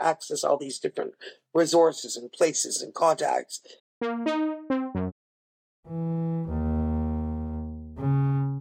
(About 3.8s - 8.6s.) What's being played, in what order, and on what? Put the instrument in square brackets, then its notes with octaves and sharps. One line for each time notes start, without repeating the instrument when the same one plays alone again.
[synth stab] A#3
D#4
C4
F#2
[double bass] E3
D#2
C#3